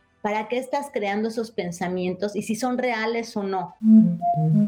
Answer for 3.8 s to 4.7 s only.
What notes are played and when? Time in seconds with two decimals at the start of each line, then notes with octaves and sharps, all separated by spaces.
3.82 A3
4.02 F3
4.21 F5
4.35 D#3
4.53 G#3